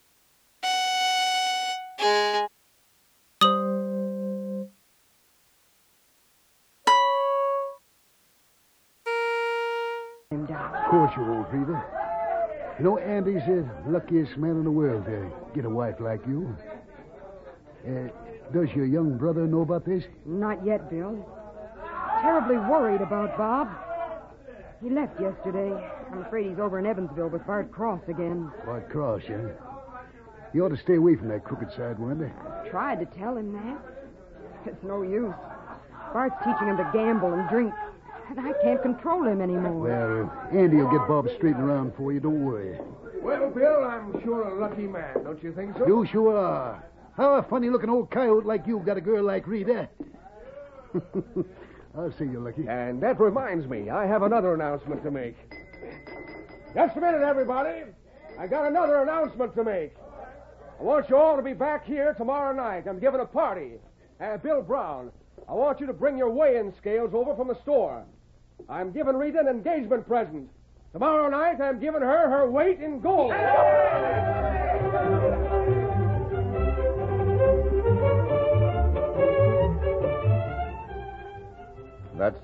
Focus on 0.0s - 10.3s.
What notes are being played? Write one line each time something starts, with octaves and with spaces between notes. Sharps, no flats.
F#5
G#3 G#4
G3 C5 D#6 F#7
C#5 B5
A#4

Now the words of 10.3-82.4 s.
him down. Of course you won't, Rita. You know, Andy's the luckiest man in the world to get a wife like you. Uh, does your young brother know about this? Not yet, Bill. Terribly worried about Bob. He left yesterday. I'm afraid he's over in Evansville with Bart Cross again. Bart Cross, yeah? You ought to stay away from that crooked side, Wendy. Tried to tell him that. It's no use. Bart's teaching him to gamble and drink. And I can't control him anymore. Well, uh, Andy will get Bob straightened around for you. Don't worry. Well, Bill, I'm sure a lucky man. Don't you think so? You sure are. How a funny looking old coyote like you got a girl like Rita. I'll see you, Lucky. And that reminds me, I have another announcement to make. Just a minute, everybody. I got another announcement to make. I want you all to be back here tomorrow night. I'm giving a party. And Bill Brown, I want you to bring your weighing scales over from the store. I'm giving Rita an engagement present. Tomorrow night, I'm giving her her weight in gold. That